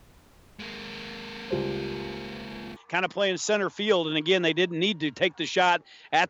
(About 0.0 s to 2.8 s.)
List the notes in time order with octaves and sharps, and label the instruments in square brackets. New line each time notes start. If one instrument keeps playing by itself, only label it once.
[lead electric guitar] G#3 A#3
[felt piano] C#2 G3 C5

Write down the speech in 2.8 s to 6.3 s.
kind of playing center field. And again, they didn't need to take the shot at